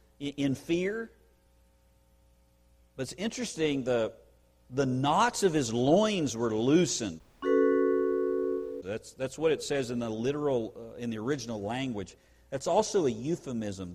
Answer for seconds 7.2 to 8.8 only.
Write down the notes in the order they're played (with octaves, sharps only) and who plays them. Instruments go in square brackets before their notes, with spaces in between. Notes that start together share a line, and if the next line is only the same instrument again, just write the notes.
[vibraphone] C#4 F#4 A4 B4